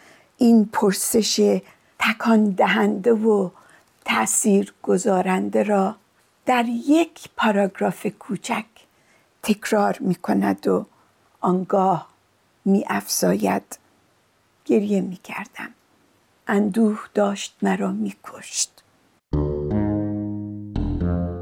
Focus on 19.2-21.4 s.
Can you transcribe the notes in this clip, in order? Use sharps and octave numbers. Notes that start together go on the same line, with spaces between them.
D2
G#2
E1
F2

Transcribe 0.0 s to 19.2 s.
این پرسش تکان دهنده و تأثیر گذارنده را در یک پاراگراف کوچک تکرار می کند و آنگاه می افزاید گریه می کردم اندوه داشت مرا می کشت